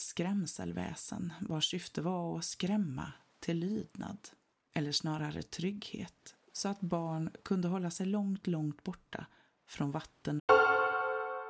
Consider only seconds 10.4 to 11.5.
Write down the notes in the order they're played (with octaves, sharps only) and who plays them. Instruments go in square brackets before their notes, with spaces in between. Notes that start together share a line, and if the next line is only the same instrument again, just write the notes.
[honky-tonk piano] A4 C5 F#5 C#6 F6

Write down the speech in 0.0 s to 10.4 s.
skrämselväsen vars syfte var att skrämma till lydnad, eller snarare trygghet, så att barn kunde hålla sig långt, långt borta från vatten